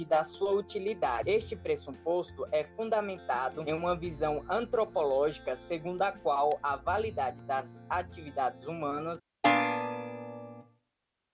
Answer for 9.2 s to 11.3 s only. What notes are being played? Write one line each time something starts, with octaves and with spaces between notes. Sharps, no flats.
A#2 B3 D4 F5 G#5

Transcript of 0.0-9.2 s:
da sua utilidade. Este pressuposto é fundamentado em uma visão antropológica segundo a qual a validade das atividades humanas